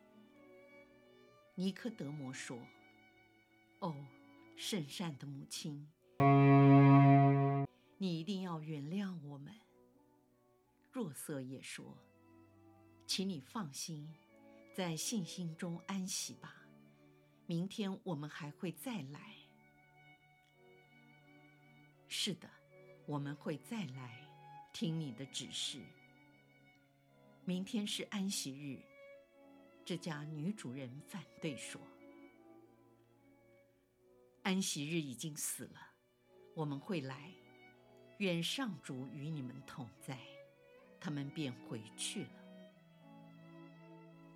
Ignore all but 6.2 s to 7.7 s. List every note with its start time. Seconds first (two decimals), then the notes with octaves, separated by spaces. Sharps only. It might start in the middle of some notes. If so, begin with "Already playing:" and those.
Already playing: C#3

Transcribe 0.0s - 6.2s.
尼科德摩说：“哦，圣善的母亲，